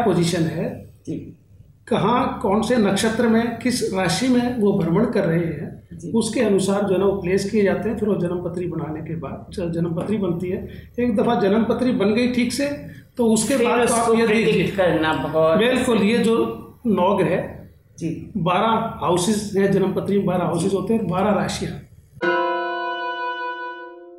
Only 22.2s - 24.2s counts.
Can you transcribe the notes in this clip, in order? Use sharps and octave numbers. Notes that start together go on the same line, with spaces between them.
E4 F4 B4 C5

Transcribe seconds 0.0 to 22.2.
पोजीशन है कहाँ कौन से नक्षत्र में किस राशि में वो भ्रमण कर रहे हैं उसके अनुसार जो है ना वो प्लेस किए जाते हैं फिर वो जन्मपत्री बनाने के बाद ज- जन्मपत्री बनती है। एक दफ़ा जन्मपत्री बन गई ठीक से तो उसके बाद तो आप ये देखिए। करना बहुत बिल्कुल ये जो नौ ग्रह जी। बारह हाउसेज हैं जन्मपत्री में बारह हाउसेज होते हैं बारह राशियाँ।